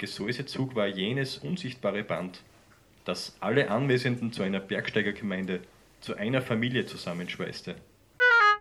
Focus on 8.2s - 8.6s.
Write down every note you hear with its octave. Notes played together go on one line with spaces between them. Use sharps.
B4
A#4
G#4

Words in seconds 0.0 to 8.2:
Gesäusezug war jenes unsichtbare Band, das alle Anwesenden zu einer Bergsteigergemeinde, zu einer Familie zusammenschweißte.